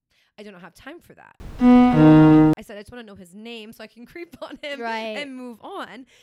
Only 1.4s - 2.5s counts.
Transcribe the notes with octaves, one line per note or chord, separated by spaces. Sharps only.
B3
D#3